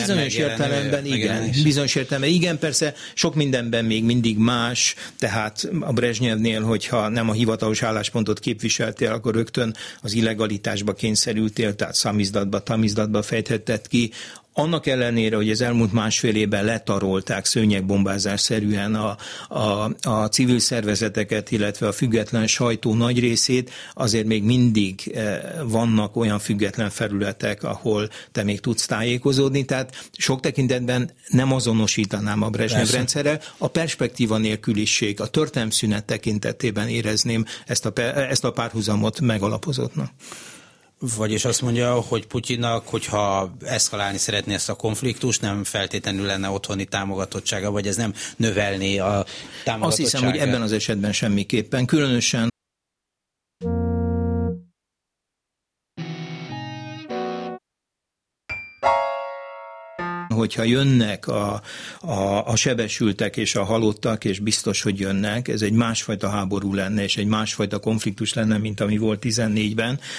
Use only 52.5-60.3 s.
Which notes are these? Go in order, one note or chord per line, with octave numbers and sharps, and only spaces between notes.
F2 A#3
C3 D#3 E3 F#4
A2 C3 D#4 G#5
F2 A#3 F#4 B4 D5
D7
C#5 E5 F5 G#5 A#5 C#6
F3